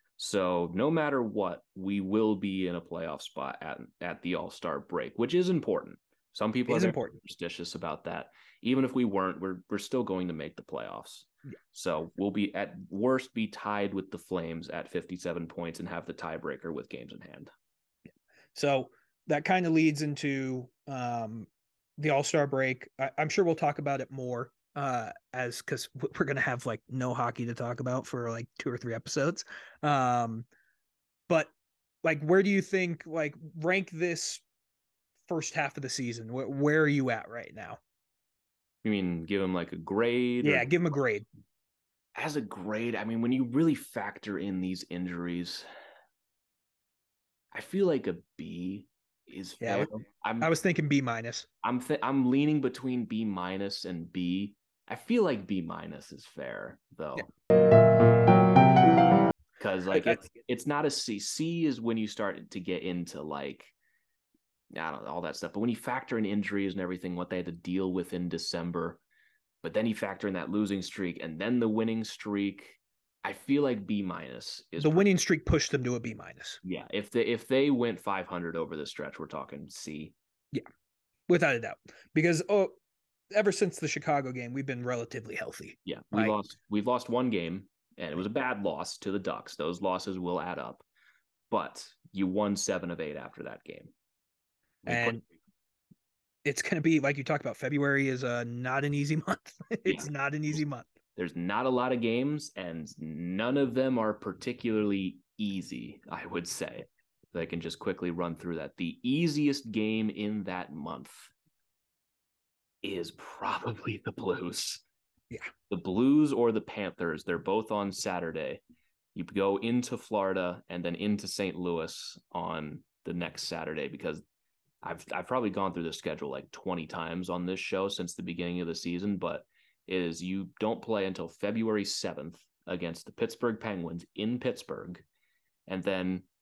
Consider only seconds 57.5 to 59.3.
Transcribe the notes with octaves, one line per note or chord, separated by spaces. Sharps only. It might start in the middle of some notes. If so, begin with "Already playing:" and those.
Already playing: A#2 F#3 A#3 D#5
A#2 E5
A#2
F#3 G5
C3 G5
F#5
E3
F5
G3